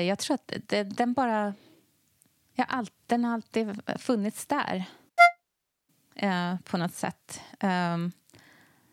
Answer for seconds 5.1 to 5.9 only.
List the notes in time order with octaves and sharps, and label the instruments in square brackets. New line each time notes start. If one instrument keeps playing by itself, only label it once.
[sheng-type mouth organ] F5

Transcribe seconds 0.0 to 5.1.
Jag tror att det, den bara... Ja, all, den har alltid funnits där